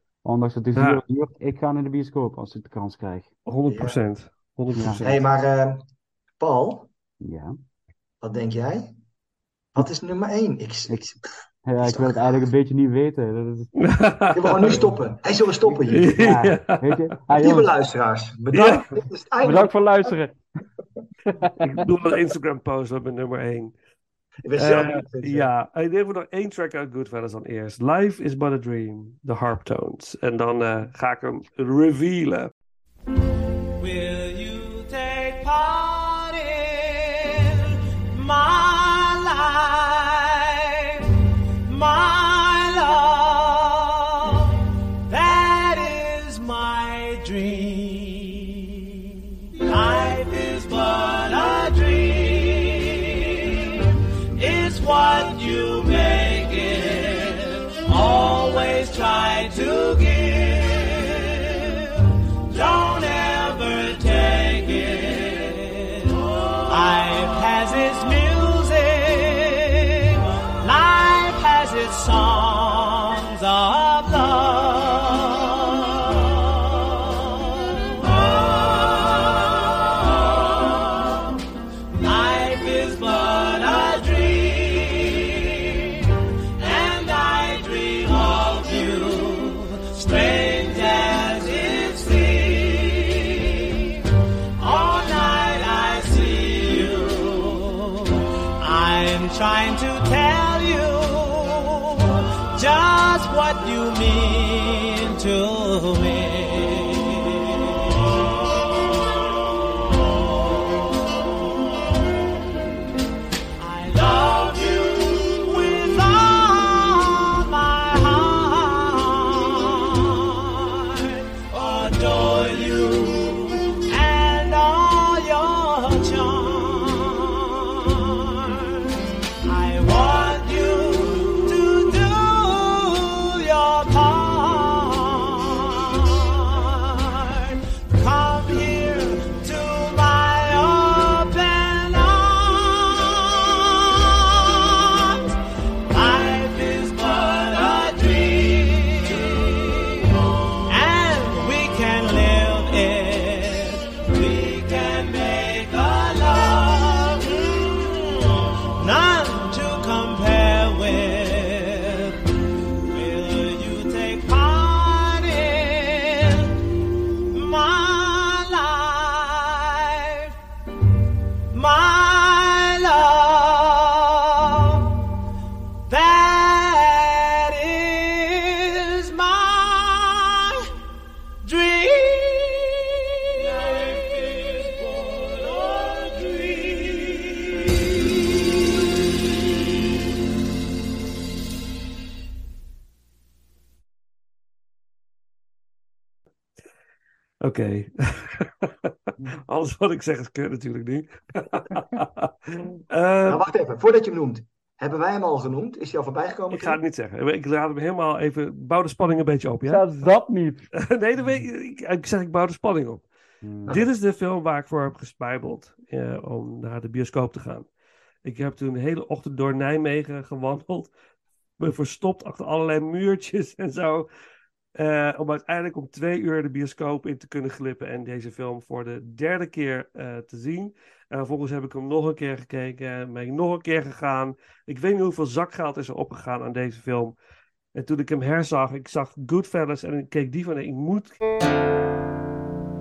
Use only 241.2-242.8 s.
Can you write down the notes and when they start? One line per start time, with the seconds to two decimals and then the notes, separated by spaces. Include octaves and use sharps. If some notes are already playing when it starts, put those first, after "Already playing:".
Already playing: A3
241.40 F2 D3 F3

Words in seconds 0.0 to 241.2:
Ondanks dat het Ja. zuur duurt, ik ga naar de bioscoop als ik de kans krijg. 100 procent. 100 Hé, hey, maar eh, Paul, Ja. wat denk jij? Wat is nummer 1? Ik, ik, ik Ja, ik wil het eigenlijk een beetje niet weten. Dat is... wil gewoon nu stoppen. Hij zullen stoppen hier. Ja, Ja. weet je? Ah, Lieve luisteraars, bedankt. Dit is het einde. bedankt voor het luisteren. Ik doe een Instagram post met mijn nummer 1. Ik ben zelf Eh, niet ja, ik denk nog één track uit Goodfellas dan eerst. Life is but a dream, The Harptones. En dan eh, ga ik hem revealen. wat ik zeg is kut natuurlijk nu. Eh, Nou, wacht even, voordat je hem noemt. Hebben wij hem al genoemd? Is hij al voorbij gekomen? ik ga het niet zeggen. Ik laat hem helemaal even... Bouw de spanning een beetje op, ja? Zelfs dat niet. nee, dat weet, ik, ik zeg ik bouw de spanning op. Hmm. Dit is de film waar ik voor heb gespijbeld eh, om naar de bioscoop te gaan. Ik heb toen de hele ochtend door Nijmegen gewandeld. Me verstopt achter allerlei muurtjes en zo. Eh, om uiteindelijk om twee uur de bioscoop in te kunnen glippen en deze film voor de derde keer eh, te zien. En vervolgens heb ik hem nog een keer gekeken en ben ik nog een keer gegaan. Ik weet niet hoeveel zakgeld is er opgegaan aan deze film. En toen ik hem herzag, ik zag Goodfellas en ik keek die van, ik moet